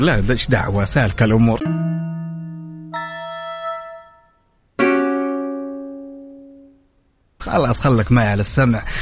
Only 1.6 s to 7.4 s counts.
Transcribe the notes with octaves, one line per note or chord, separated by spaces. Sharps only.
E3 D#4
E5 A#5 A6
C#4 F#4 G4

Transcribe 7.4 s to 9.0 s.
خلاص خلك معي على السمع.